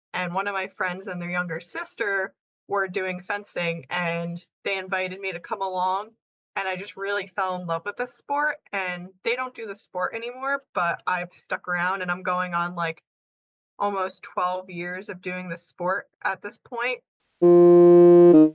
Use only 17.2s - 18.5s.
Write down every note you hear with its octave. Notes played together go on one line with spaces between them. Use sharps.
F3
D#3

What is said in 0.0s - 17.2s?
and one of my friends and their younger sister were doing fencing, and they invited me to come along. And I just really fell in love with the sport. And they don't do the sport anymore, but I've stuck around and I'm going on like almost 12 years of doing the sport at this point,